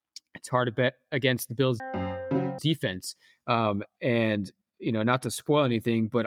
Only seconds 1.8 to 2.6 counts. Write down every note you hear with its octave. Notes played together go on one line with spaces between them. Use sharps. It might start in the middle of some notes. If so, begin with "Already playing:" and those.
Already playing: C4
F#2
C#3 F#3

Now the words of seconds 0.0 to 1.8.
It's hard to bet against the Bills